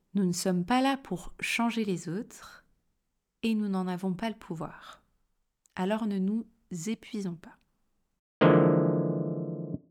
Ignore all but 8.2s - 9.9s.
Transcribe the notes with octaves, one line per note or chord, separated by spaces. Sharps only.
D3 E3 F3 G#3 A#3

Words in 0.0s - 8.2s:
Nous ne sommes pas là pour changer les autres et nous n'en avons pas le pouvoir alors ne nous épuisons pas.